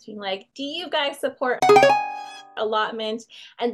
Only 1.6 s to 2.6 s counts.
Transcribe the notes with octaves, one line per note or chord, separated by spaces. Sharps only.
F#5
G#4
G5
C#5
G#5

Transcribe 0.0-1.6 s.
being like do you guys support